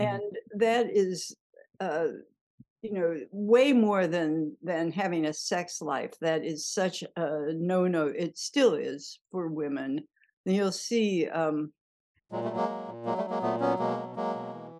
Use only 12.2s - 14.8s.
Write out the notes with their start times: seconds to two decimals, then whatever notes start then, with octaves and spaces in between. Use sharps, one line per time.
12.32 A#2 F#3 G#3
12.44 G3 A3
12.50 F#3
12.56 G#3 A#3
12.69 F#3
12.88 A#2
13.05 F#3 G#3 A#3
13.18 G3 A3
13.24 F#3
13.30 G#3 A#3
13.42 A#2 A3 B3
13.60 F#3 B3 C#4
13.79 B2 G#3 A#3
13.98 F#3
14.16 F#3 G#3 A#3
14.35 B2
14.53 E3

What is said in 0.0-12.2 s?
And that is, uh, you know, way more than than having a sex life. That is such a no no. It still is for women. And you'll see um,